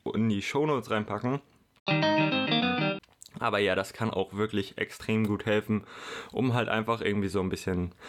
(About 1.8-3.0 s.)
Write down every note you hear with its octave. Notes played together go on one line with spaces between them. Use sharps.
D#3 G3
G#2 D#4
D#3 G3
G#2 C4
D#3 G3 A#3
F#2 B3
D#3 G3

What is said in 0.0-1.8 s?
in die Show Notes reinpacken.